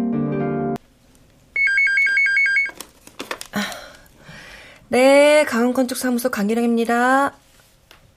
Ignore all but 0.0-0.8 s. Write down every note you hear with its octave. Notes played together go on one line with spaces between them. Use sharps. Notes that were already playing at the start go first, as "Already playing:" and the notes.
Already playing: G3 A#3 C4 G4
D3 D4
D#2
G4
F3 F4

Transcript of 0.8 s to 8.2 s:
네, 강원건축사무소 강기령입니다.